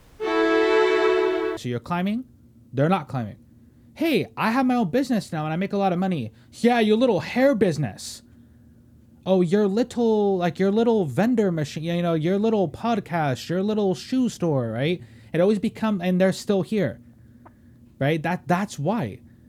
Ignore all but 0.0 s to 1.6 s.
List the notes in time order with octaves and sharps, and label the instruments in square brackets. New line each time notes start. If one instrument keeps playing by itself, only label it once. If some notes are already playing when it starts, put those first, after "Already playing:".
[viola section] E4 F#4 A4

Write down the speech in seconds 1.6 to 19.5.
So you're climbing, they're not climbing. Hey, I have my own business now and I make a lot of money. Yeah, your little hair business. Oh, your little like your little vendor machine, you know, your little podcast, your little shoe store, right? It always become and they're still here. Right? That that's why.